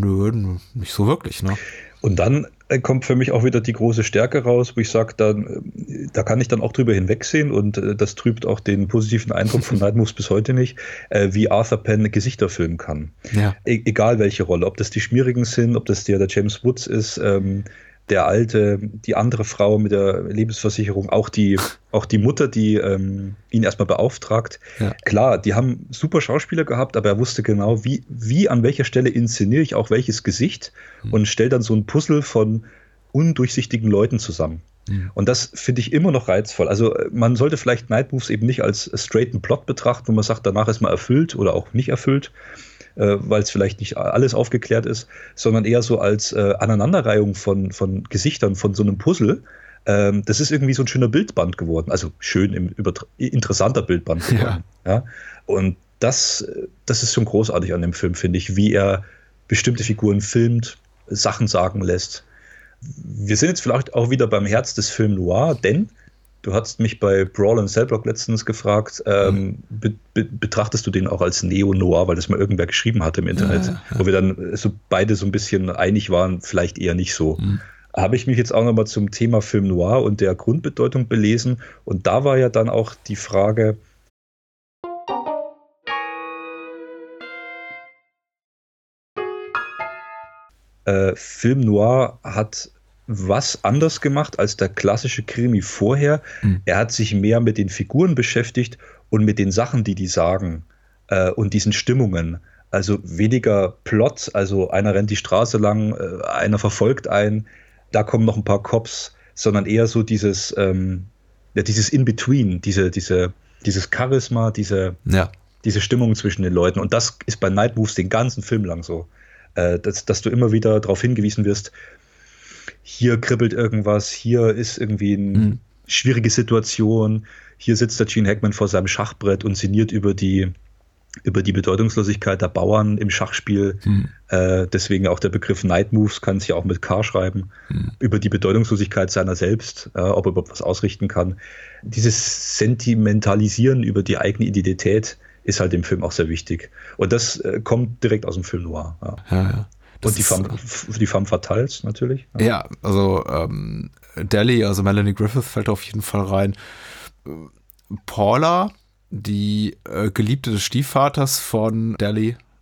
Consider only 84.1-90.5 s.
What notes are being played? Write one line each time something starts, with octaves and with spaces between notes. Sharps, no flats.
F4
B3 C#4 G4 A#5
D4 D#4
E4 A#4 B4 C#5 G#5 C#6 D#6
C5 F5
F#4 G#4
D#6 F6 G#6
E5 A5 C7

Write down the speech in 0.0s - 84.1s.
nö, nicht so wirklich, ne? Und dann kommt für mich auch wieder die große Stärke raus, wo ich sage, da, äh, da kann ich dann auch drüber hinwegsehen und äh, das trübt auch den positiven Eindruck von Night Moves bis heute nicht, äh, wie Arthur Penn Gesichter filmen kann. Ja. E egal welche Rolle, ob das die Schmierigen sind, ob das der, der James Woods ist, ähm, der alte, die andere Frau mit der Lebensversicherung, auch die, auch die Mutter, die ähm, ihn erstmal beauftragt. Ja. Klar, die haben super Schauspieler gehabt, aber er wusste genau, wie, wie an welcher Stelle inszeniere ich auch welches Gesicht mhm. und stellt dann so ein Puzzle von undurchsichtigen Leuten zusammen. Mhm. Und das finde ich immer noch reizvoll. Also man sollte vielleicht Night Moves eben nicht als straighten Plot betrachten, wo man sagt, danach ist man erfüllt oder auch nicht erfüllt, äh, weil es vielleicht nicht alles aufgeklärt ist, sondern eher so als äh, Aneinanderreihung von, von Gesichtern von so einem Puzzle. Ähm, das ist irgendwie so ein schöner Bildband geworden, also schön im interessanter Bildband geworden. Ja. ja. Und das, das ist schon großartig an dem Film, finde ich, wie er bestimmte Figuren filmt, Sachen sagen lässt. Wir sind jetzt vielleicht auch wieder beim Herz des Film Noir, denn Du hast mich bei Brawl und Cellblock letztens gefragt, ähm, mhm. be be betrachtest du den auch als Neo-Noir, weil das mal irgendwer geschrieben hat im Internet, ja, ja. wo wir dann so beide so ein bisschen einig waren, vielleicht eher nicht so. Mhm. Habe ich mich jetzt auch nochmal zum Thema Film Noir und der Grundbedeutung belesen und da war ja dann auch die Frage,